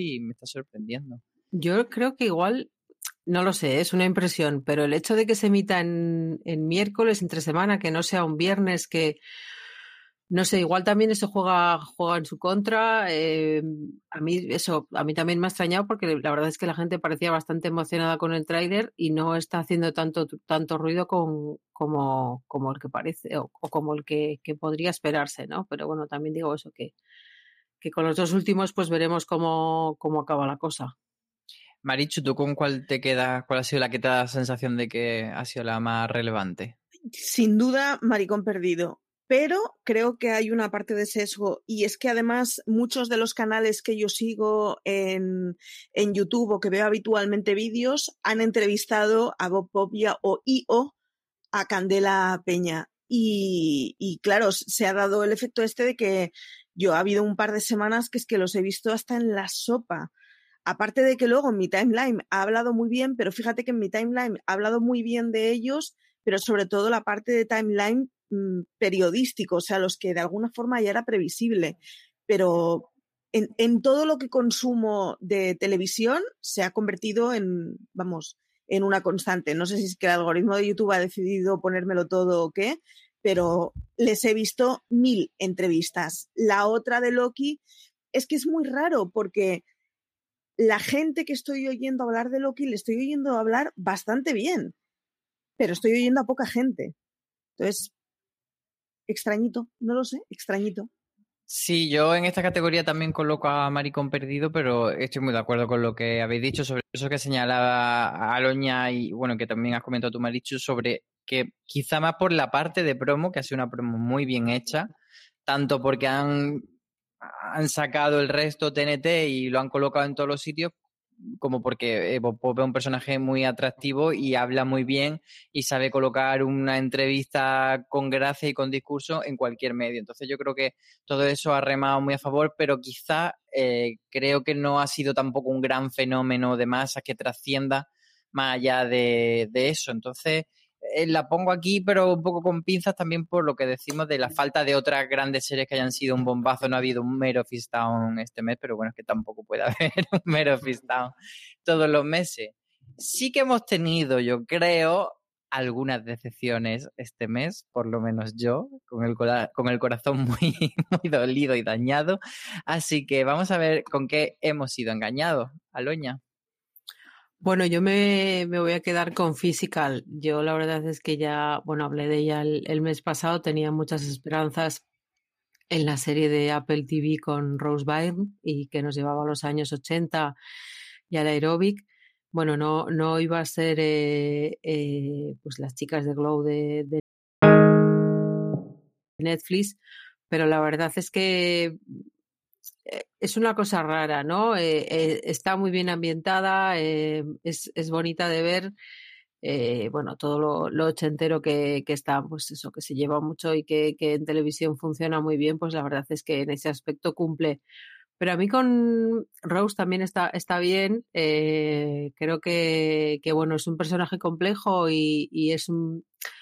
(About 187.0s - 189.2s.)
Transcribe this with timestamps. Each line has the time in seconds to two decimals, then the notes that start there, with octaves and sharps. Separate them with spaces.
187.42 D#3 G#3 G#5